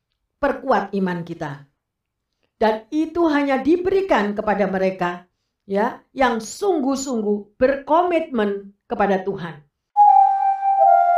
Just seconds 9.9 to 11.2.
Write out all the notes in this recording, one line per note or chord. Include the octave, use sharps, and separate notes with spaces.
G#5
G5
E5
F5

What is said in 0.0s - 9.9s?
perkuat iman kita. Dan itu hanya diberikan kepada mereka ya yang sungguh-sungguh berkomitmen kepada Tuhan,